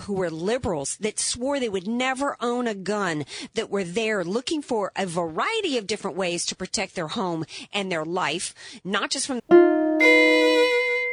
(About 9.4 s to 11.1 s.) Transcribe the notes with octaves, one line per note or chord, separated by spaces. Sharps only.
D#4 F4
B4 C7